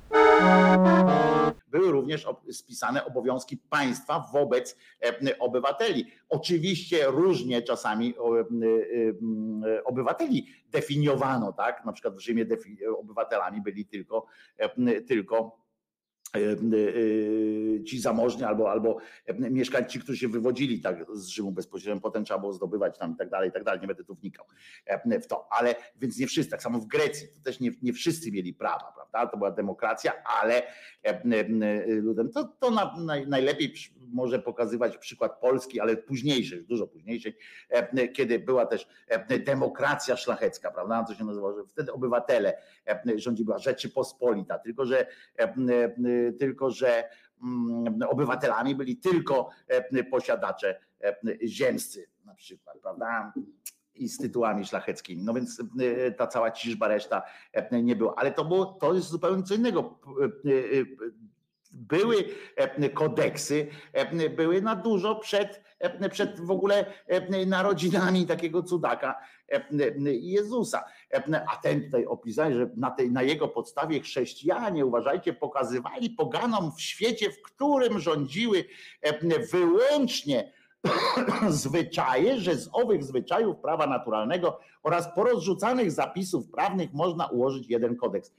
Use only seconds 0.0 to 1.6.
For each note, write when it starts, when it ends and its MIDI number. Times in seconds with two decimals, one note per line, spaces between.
0.14 0.75 63
0.14 0.75 68
0.14 0.38 69
0.14 0.75 78
0.41 1.17 54
0.84 1.01 64
0.84 1.01 65
1.06 1.49 50
1.06 1.49 51
1.06 1.49 58